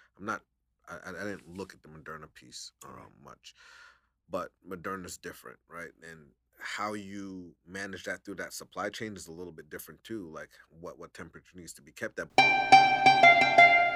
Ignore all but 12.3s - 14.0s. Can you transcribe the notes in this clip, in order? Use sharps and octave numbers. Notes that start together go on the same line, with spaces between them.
G5
G5
G5
F5
G5
F5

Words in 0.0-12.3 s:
I'm not. I, I I didn't look at the Moderna piece um, Right. much, but Moderna's different, right? And how you manage that through that supply chain is a little bit different too. Like what what temperature needs to be kept at.